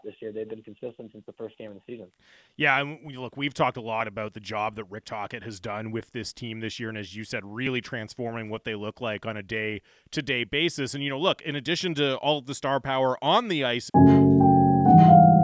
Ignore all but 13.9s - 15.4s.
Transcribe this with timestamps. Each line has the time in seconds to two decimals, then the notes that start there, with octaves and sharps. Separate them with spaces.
13.94 F#2 C#3 F#3 A3 G#5
14.40 G5
14.85 G#2 E3 G3 F#5
15.08 F5